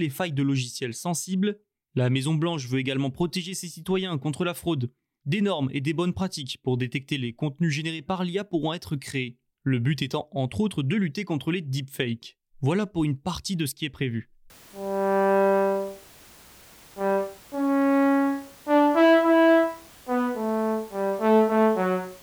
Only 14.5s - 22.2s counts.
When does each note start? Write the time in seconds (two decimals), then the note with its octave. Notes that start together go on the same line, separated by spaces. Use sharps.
14.74 G3
16.98 G3
17.55 C#4
18.68 D4
18.96 E4
19.24 E4
20.08 B3
20.36 A3
20.92 G3
21.20 A3
21.49 A3
21.76 F#3